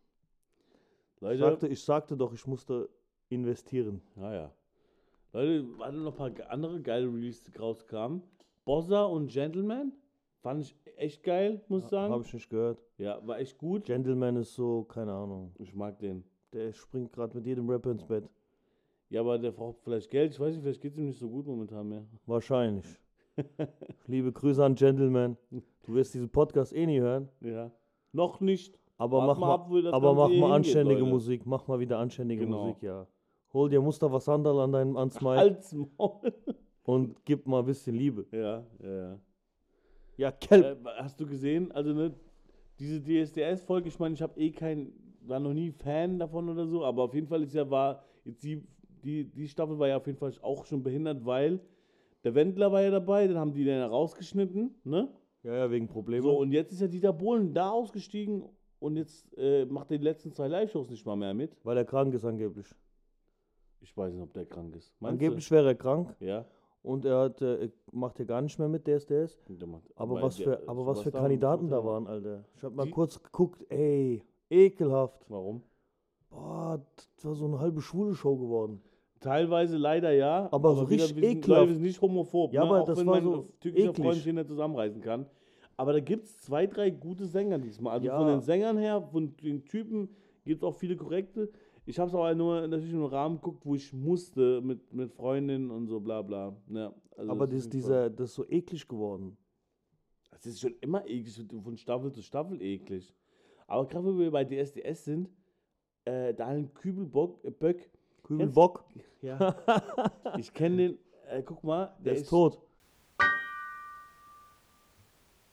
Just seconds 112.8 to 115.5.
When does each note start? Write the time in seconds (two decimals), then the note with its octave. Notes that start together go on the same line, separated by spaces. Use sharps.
113.20 D6 F#6 G6 A#6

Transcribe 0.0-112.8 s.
Ich Leute. sagte, ich sagte doch, ich musste investieren. Ja, ja. Leute, waren noch ein paar andere geile Releases die rauskamen. Bossa und Gentleman. Fand ich echt geil, muss ich sagen. Habe ich nicht gehört. Ja, war echt gut. Gentleman ist so, keine Ahnung. Ich mag den. Der springt gerade mit jedem Rapper ins Bett. Ja, aber der braucht vielleicht Geld. Ich weiß nicht, vielleicht geht es ihm nicht so gut momentan mehr. Wahrscheinlich. Liebe Grüße an Gentleman. Du wirst diesen Podcast eh nie hören. Ja. Noch nicht. Aber Wart mach mal ab, wo das aber mach mal hingeht, anständige Leute. Musik. Mach mal wieder anständige Genau. Musik, ja. Hol dir Mustafa Sandal an deinem ans Maul. und gib mal ein bisschen Liebe. Ja, ja, ja. Ja, Kelp. Äh, hast du gesehen, also ne, diese DSDS-Folge, ich meine, ich habe eh kein, war noch nie Fan davon oder so, aber auf jeden Fall ist ja, war, jetzt die, die, die Staffel war ja auf jeden Fall auch schon behindert, weil der Wendler war ja dabei, dann haben die den rausgeschnitten, ne? Ja, ja, wegen Problemen. So, und jetzt ist ja Dieter Bohlen da ausgestiegen und jetzt äh, macht er die letzten zwei Live-Shows nicht mal mehr mit. weil er krank ist angeblich. Ich weiß nicht, ob der krank ist. Meinst Angeblich wäre er krank Du? Ja. Und er hat, äh, macht ja gar nicht mehr mit DSDS. Der macht- Aber, was der- für, aber was für Kandidaten da waren, Alter. Ich habe mal Die- kurz geguckt, ey, ekelhaft. Warum? Boah, das war so eine halbe schwule Show geworden. Teilweise leider ja. Aber so richtig wir sind, ekelhaft. Leute, wir sind nicht homophob, Ja, ne? aber auch das wenn war mein so türkischer eklig. Freund sich nicht zusammenreißen kann. Aber da gibt es zwei, drei gute Sänger diesmal. Also Ja. von den Sängern her, von den Typen gibt es auch viele korrekte. Ich habe es aber nur natürlich im Rahmen geguckt, wo ich musste mit, mit Freundinnen und so bla bla. Ja, also aber das das, ist dieser, das ist so eklig geworden. Das ist schon immer eklig, von Staffel zu Staffel eklig. Aber gerade wo wir bei DSDS sind, äh, Daniel Kübelbock, äh, Böck, Kübelbock, ja. ich kenne den, äh, guck mal, der ist tot.